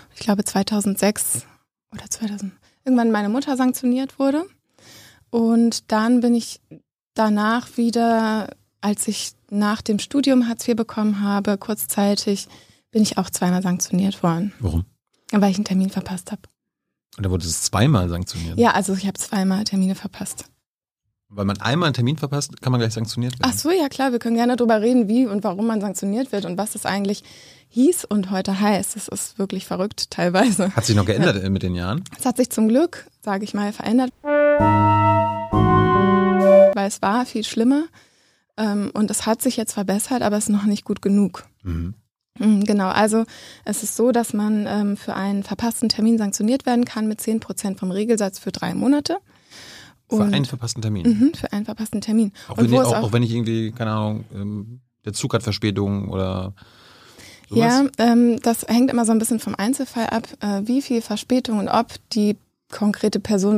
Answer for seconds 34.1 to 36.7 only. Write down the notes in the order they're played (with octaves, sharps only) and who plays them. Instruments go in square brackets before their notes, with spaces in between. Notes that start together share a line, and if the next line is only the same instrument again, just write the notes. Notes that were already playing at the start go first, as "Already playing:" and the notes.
[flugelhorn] D4
[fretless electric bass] G#2 [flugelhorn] E5 [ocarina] A#5
[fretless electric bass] A1 G#2 [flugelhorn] F#4 [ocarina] C6
[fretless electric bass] G3
[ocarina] D5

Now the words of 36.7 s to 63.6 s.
weil es war viel schlimmer. Ähm, und es hat sich jetzt verbessert, aber es ist noch nicht gut genug. Mhm. mhm. Genau, also es ist so, dass man ähm, für einen verpassten Termin sanktioniert werden kann mit 10 Prozent vom Regelsatz für drei Monate. Für einen verpassten Termin? Mhm, für einen verpassten Termin. Auch wenn, die, auch, auch, wenn ich irgendwie, keine Ahnung, ähm, der Zug hat Verspätung oder sowas? Ja, ähm, das hängt immer so ein bisschen vom Einzelfall ab, äh, wie viel Verspätung und ob die konkrete Person,